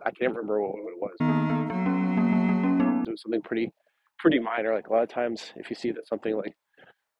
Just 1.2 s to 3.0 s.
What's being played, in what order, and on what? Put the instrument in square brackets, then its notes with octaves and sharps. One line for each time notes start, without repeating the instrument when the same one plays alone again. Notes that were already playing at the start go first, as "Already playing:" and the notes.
Already playing: [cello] D#3 [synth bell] B3
[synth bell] A#3
B3
[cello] F#3 [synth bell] B3
[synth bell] C#4
A#3
A#3
A#3
C#4
B3 D#4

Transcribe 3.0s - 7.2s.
It was something pretty, pretty minor. Like a lot of times, if you see that something like